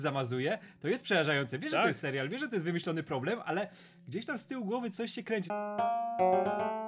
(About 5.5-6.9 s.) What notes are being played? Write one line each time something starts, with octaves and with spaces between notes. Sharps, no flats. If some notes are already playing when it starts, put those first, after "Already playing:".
Already playing: G#3
A#3
F#3
G3
G#3
A3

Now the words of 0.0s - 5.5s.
zamazuje, to jest przerażające. Wiesz, tak. że to jest serial, wiesz, że to jest wymyślony problem, ale gdzieś tam z tyłu głowy coś się kręci.